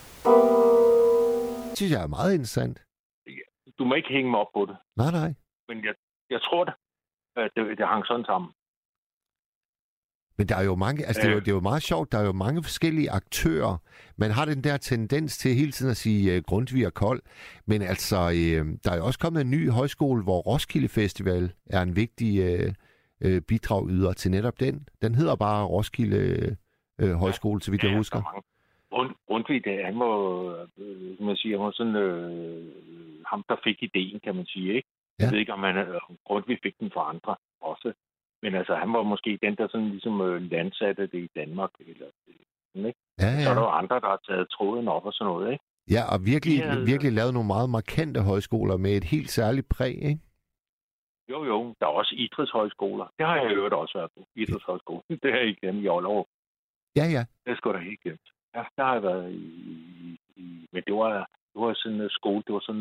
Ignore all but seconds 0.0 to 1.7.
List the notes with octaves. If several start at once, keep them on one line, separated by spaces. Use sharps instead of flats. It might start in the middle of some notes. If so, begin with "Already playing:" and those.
G3 A#3 B3 E5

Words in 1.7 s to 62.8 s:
synes jeg er meget interessant. Du må ikke hænge mig op på det, Nej, nej. men jeg, jeg tror det, at det, det hang sådan sammen. Men der er jo mange, altså det, er jo, Ja. det er jo meget sjovt, der er jo mange forskellige aktører. Man har den der tendens til hele tiden at sige uh, Grundtvig og Kold, men altså, uh, der er jo også kommet en ny højskole, hvor Roskilde Festival er en vigtig uh, uh, bidrag yder til netop den. Den hedder bare Roskilde uh, Højskole, så vidt jeg Ja, husker. der er mange. Grund, Grundtvig, det, han må, øh, man sige, han var sådan, øh, ham, der fik ideen, kan man sige, ikke? Ja. Jeg ved ikke, om han, øh, om Grundtvig fik den fra andre også. Men altså, han var måske den, der sådan ligesom øh, landsatte det i Danmark. Eller, ikke? Ja, Så er der ja. jo andre, der har taget tråden op og sådan noget, ikke? ja, og virkelig, Ja. virkelig lavet nogle meget markante højskoler med et helt særligt præg, ikke? Jo, jo, der er også idrætshøjskoler. Det har jeg øvrigt også været på. Idrætshøjskole. Det har jeg ikke glemt i Aalborg. Ja, ja. Det skulle da helt glemt. Ja, der har jeg været i... i, i men det var, det var sådan en skole, det var sådan